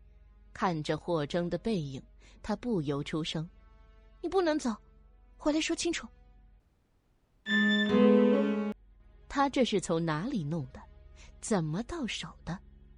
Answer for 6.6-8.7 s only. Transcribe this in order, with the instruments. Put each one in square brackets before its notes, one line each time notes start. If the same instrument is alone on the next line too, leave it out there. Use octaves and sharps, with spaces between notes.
[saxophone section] G#3 [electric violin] A6
[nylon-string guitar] G#3 [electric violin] A3 [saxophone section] B3
[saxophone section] C#4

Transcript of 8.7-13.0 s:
他这是从哪里弄的？怎么到手的？